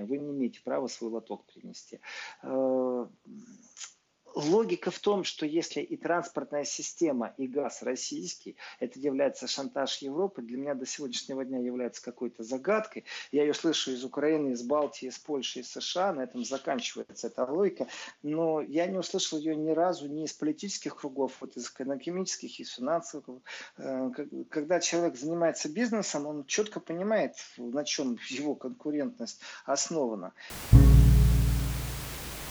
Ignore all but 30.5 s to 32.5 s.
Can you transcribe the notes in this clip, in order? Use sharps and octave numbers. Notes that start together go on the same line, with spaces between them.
A#1 C#3